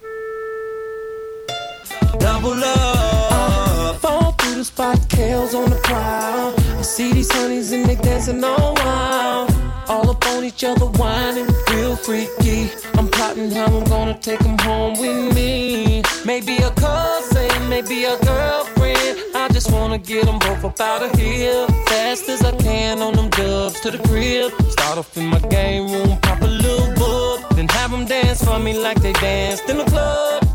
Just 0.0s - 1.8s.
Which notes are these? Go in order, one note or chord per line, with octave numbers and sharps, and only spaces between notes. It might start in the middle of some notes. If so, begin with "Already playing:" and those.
A4
F5